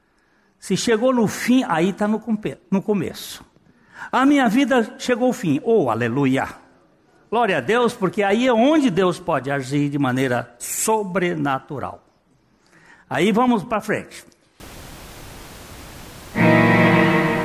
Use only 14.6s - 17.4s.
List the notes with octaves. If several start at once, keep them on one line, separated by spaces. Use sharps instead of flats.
A#2 D#3 E3 F#3 D#4 E4